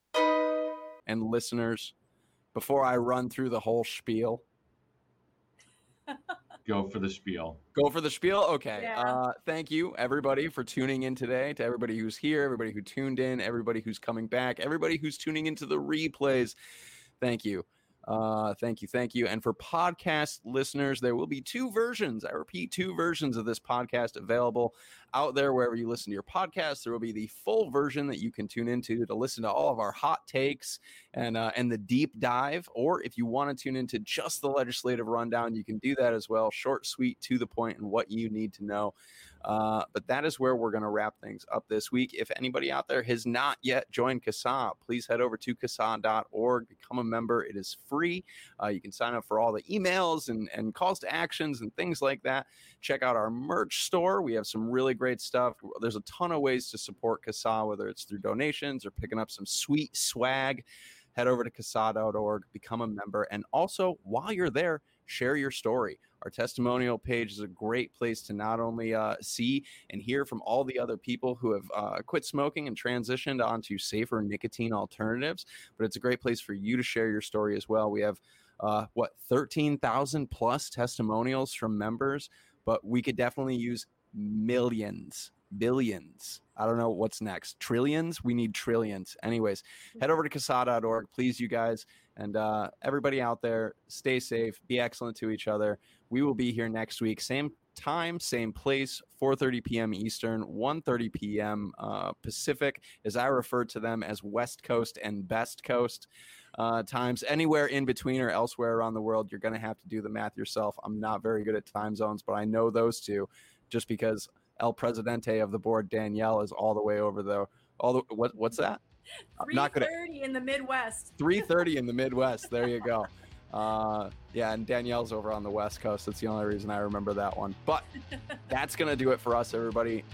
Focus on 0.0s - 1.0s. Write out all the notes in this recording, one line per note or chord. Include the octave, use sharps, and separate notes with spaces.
D#4 B4 D#5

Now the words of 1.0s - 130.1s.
and listeners before i run through the whole spiel Go for the spiel. Go for the spiel. Okay. Yeah. Uh, thank you, everybody, for tuning in today. To everybody who's here, everybody who tuned in, everybody who's coming back, everybody who's tuning into the replays. Thank you. Uh, thank you. Thank you. And for podcast listeners, there will be two versions. I repeat, two versions of this podcast available out there wherever you listen to your podcast. There will be the full version that you can tune into to listen to all of our hot takes and uh, and the deep dive. Or if you want to tune into just the legislative rundown, you can do that as well. Short, sweet, to the point, and what you need to know. Uh, but that is where we're going to wrap things up this week. If anybody out there has not yet joined CASAA, please head over to CASAA.org, become a member. It is free. Uh, you can sign up for all the emails and, and calls to actions and things like that. Check out our merch store. We have some really great stuff. There's a ton of ways to support CASAA, whether it's through donations or picking up some sweet swag. Head over to CASAA.org, become a member, and also while you're there, share your story. Our testimonial page is a great place to not only uh, see and hear from all the other people who have uh, quit smoking and transitioned onto safer nicotine alternatives, but it's a great place for you to share your story as well. We have uh, what 13,000 plus testimonials from members, but we could definitely use millions, billions. I don't know what's next. Trillions? We need trillions. Anyways, head over to CASAA.org, please, you guys. And uh, everybody out there, stay safe, be excellent to each other. We will be here next week, same time, same place, 4:30 p.m. Eastern, 1:30 p.m. Uh, Pacific, as I refer to them as West Coast and Best Coast uh, times. Anywhere in between or elsewhere around the world, you're going to have to do the math yourself. I'm not very good at time zones, but I know those two, just because El Presidente of the board, Danielle, is all the way over the all the what, what's that? I'm not 3:30 in the Midwest. 3:30 in the Midwest. There you go. Uh, yeah, and Danielle's over on the West Coast. That's the only reason I remember that one. But that's gonna do it for us, everybody.